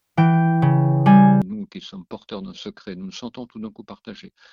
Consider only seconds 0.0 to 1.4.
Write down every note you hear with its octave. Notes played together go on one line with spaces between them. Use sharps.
E3 G5
C#3
G3 G#5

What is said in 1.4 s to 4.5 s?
nous qui sommes porteurs d'un secret, nous nous sentons tout d'un coup partagés